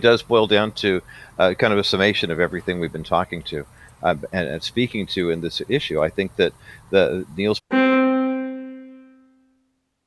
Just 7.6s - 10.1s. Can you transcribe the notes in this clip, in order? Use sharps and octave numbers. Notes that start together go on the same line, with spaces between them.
C4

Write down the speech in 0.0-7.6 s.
does boil down to uh, kind of a summation of everything we've been talking to uh, and, and, speaking to in this issue. I think that the Neil's